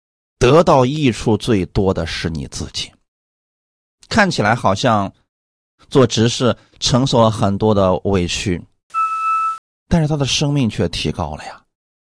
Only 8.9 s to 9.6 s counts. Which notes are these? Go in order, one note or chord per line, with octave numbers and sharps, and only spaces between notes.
E6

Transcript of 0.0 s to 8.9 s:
得到益处最多的是你自己。看起来好像做执事承受了很多的委屈，